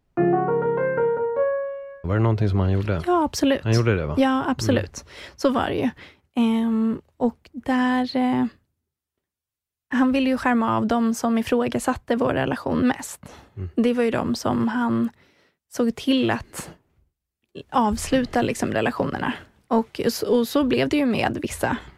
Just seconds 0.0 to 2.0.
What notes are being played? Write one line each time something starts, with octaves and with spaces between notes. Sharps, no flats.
C#3 F3 G#3 F4
F#4
A#4
A#4
C5
A#4
A#4
C#5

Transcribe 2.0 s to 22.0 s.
Var det någonting som han gjorde? Ja, absolut. Han gjorde det va? Ja, absolut. Mm. Så var det ju. Ehm, och där... Eh, han ville ju skärma av de som ifrågasatte vår relation mest. Mm. Det var ju de som han såg till att avsluta liksom relationerna. Och, och så blev det ju med vissa,